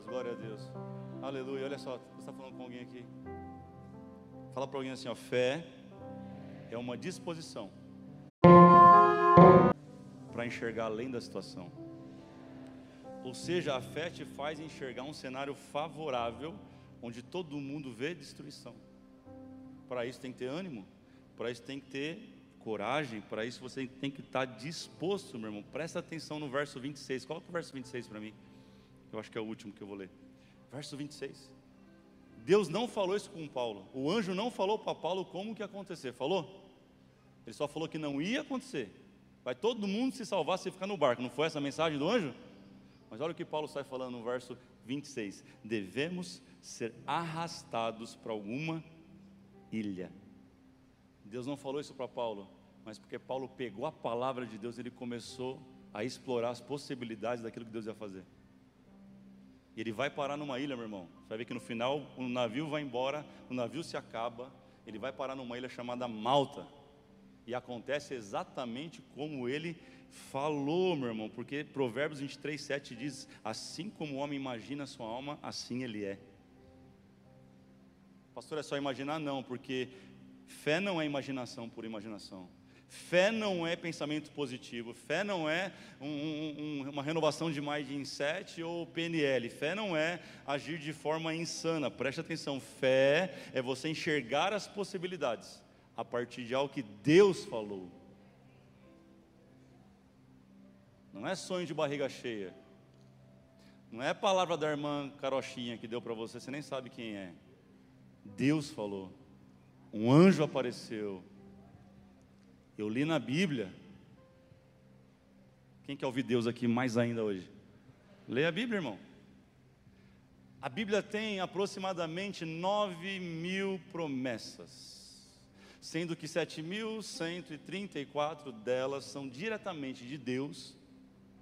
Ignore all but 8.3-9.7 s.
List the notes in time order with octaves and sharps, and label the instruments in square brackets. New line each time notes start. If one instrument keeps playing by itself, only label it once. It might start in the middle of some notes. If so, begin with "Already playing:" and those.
[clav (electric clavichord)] F3 [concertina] F4
[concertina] F4
G#4
F4
[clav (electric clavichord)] F3
[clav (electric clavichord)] F#3 [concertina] B3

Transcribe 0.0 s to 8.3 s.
glória a Deus. Aleluia. Olha só, você está falando com alguém aqui. Fala para alguém assim: ó, fé é uma disposição